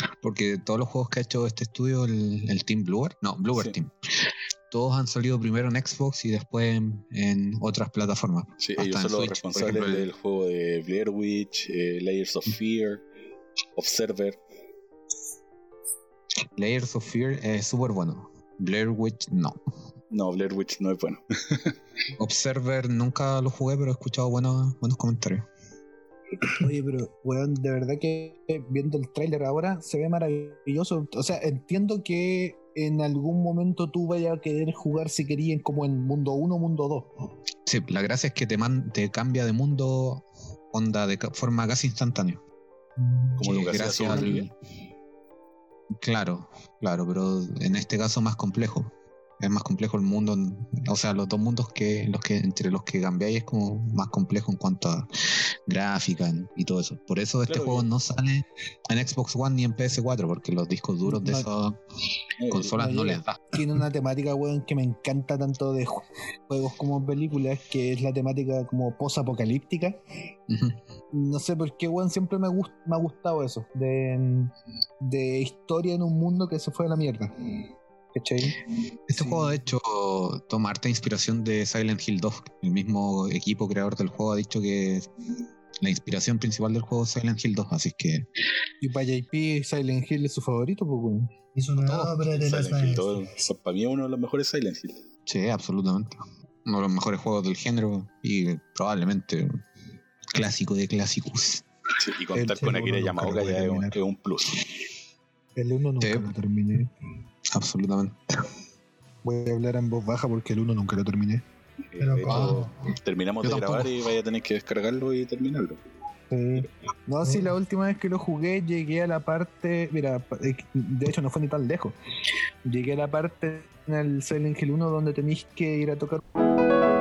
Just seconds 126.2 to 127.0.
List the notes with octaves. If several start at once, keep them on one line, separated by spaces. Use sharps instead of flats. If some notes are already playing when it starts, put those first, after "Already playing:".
E3 G#3 B3 E4
B4
C#5
G#3 B3 E4 E5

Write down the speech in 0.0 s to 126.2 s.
Porque todos los juegos que ha hecho este estudio, el, el Team Bluer, no, Bluer Sí. Team, todos han salido primero en Xbox y después en, en otras plataformas. Sí, Hasta ellos son los Switch, responsables del juego de Blair Witch, eh, Layers of Fear, Observer. Layers of Fear es súper bueno. Blair Witch no. No, Blair Witch no es bueno. Observer nunca lo jugué, pero he escuchado buenos, buenos comentarios. Oye, pero, weón, de verdad que viendo el tráiler ahora se ve maravilloso. O sea, entiendo que en algún momento tú vayas a querer jugar si querían como en mundo 1 mundo 2. Sí, la gracia es que te, man- te cambia de mundo onda de forma casi instantánea. Como Sí, lo que hacía gracias al-. Claro, claro, pero en este caso más complejo. Es más complejo el mundo, o sea, los dos mundos que los que entre los que cambiáis es como más complejo en cuanto a gráfica y todo eso. Por eso este Claro, juego no sale en Xbox One ni en PS4 porque los discos duros de No. esas Eh, consolas no no llega. les da. Tiene una temática, weón, que me encanta tanto de ju- juegos como películas, que es la temática como post-apocalíptica. No sé por qué, weón, siempre me, gust- me ha gustado eso. De, de historia en un mundo que se fue a la mierda. ¿Cachai? Este Sí. juego, de hecho, toma harta inspiración de Silent Hill 2. El mismo equipo creador del juego ha dicho que la inspiración principal del juego es Silent Hill 2, así que Y para JP, Silent Hill es su favorito, pues. Es una Todo. obra de las Silent Hill, para mí es uno de los mejores Silent Hill. sí, absolutamente. Uno de los mejores juegos del género y probablemente clásico de clásicos. Sí, y contar El con Akira Yamaoka ya es un, terminar. es un plus. El 1 nunca Sí. lo terminé. Absolutamente. Voy a hablar en voz baja porque el 1 nunca lo terminé. Eh, Pero de hecho, ¿cómo? terminamos Yo de tampoco. grabar y vaya a tener que descargarlo y terminarlo. Sí. No, sí, la última vez que lo jugué llegué a la parte. Mira, eh, de hecho no fue ni tan lejos. Llegué a la parte en el Silent Hill 1 donde tenéis que ir a tocar